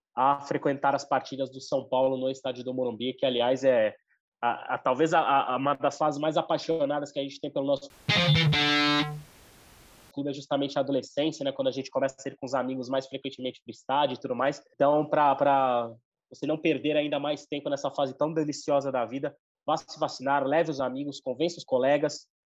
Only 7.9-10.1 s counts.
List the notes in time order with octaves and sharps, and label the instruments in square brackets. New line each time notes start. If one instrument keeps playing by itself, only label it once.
[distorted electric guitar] G#3
F3
E3
D3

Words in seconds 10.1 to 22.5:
clube é justamente a adolescência, né? Quando a gente começa a ir com os amigos mais frequentemente para o estádio e tudo mais. Então, para você não perder ainda mais tempo nessa fase tão deliciosa da vida, vá se vacinar, leve os amigos, convença os colegas